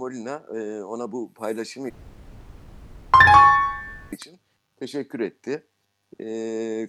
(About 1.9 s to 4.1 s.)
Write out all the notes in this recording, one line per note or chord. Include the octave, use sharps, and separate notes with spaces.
C6
A6
G#5
C#6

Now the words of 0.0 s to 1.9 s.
Molina e, ona bu paylaşımı